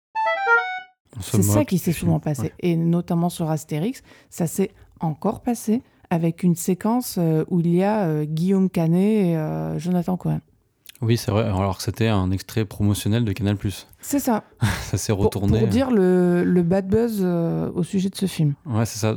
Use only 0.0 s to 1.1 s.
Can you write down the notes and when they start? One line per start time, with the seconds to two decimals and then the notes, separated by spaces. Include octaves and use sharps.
0.16 A5
0.26 E5
0.36 G5
0.47 A#4
0.57 F#5